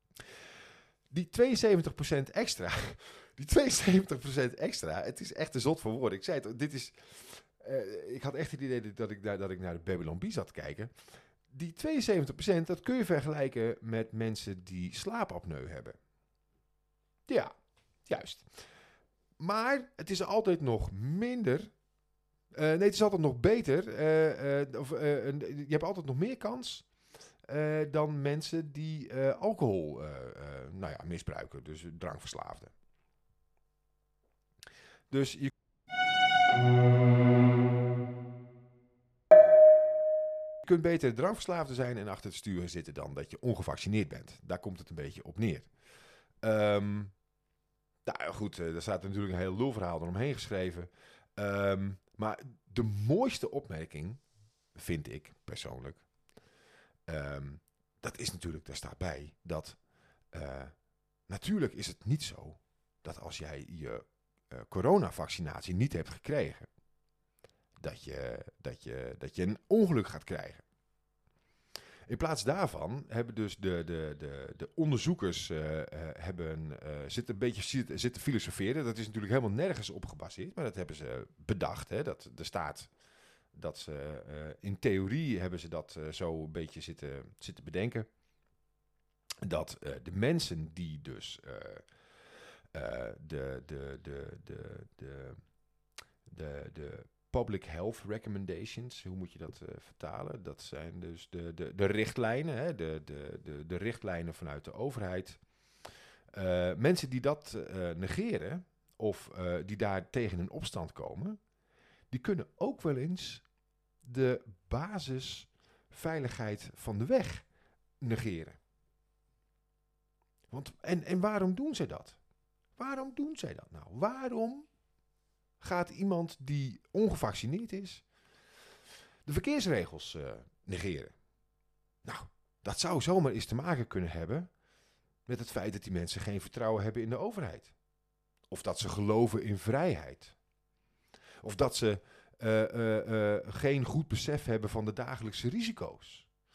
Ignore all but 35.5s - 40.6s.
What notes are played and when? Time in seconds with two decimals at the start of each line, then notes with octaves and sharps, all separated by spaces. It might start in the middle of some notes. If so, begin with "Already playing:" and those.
35.94 F#5
36.56 B2
39.31 D#5